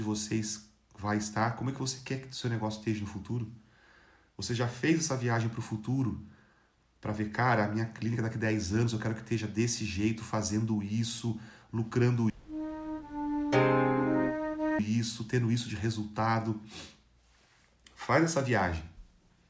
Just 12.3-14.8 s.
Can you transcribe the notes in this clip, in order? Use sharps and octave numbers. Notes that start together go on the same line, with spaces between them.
D#4
D4
C3 F3 G#3 C4
D4
D#4
D#4